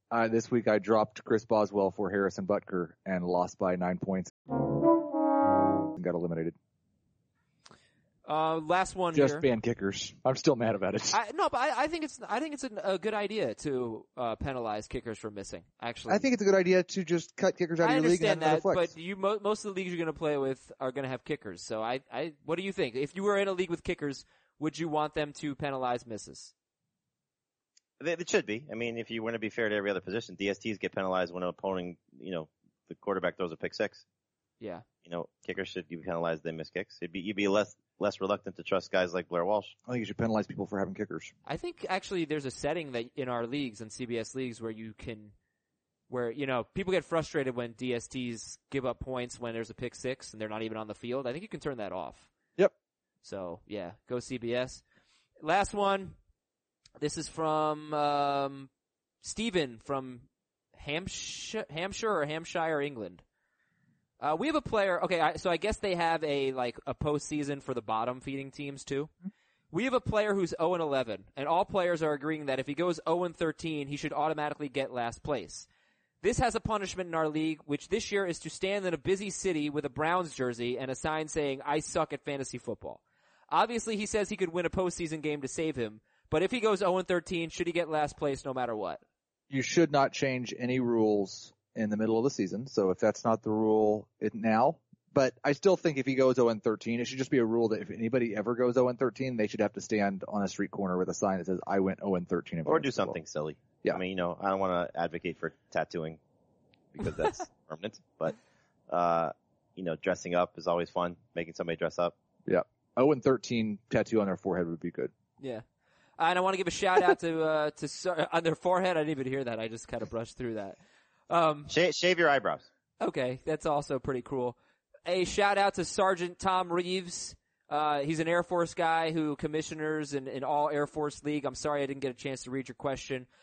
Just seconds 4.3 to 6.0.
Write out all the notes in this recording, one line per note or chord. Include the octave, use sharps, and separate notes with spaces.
D2 C#3 E3 A#3 C4
D4 E4
C#4 D#4
G2 E3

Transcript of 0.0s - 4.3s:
uh, this week I dropped Chris Boswell for Harrison Butker and lost by nine points